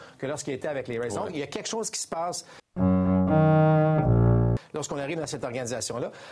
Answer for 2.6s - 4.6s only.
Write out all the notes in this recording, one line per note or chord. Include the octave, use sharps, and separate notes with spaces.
F#2
D#3
A#1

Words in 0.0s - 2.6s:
que lorsqu'il était avec les Rays. Donc, il y a quelque chose qui se passe